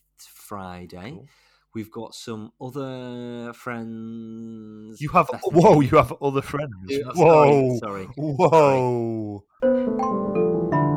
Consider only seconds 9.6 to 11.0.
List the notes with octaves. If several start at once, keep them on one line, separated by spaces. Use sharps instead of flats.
B3 C5
A3
G5 C6
G3
G3
F3 A4
E3
D3 E5 B5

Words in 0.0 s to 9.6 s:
Friday. Cool. We've got some other friends. You have whoa, you have other friends. Oh, Whoa, Sorry, sorry. whoa.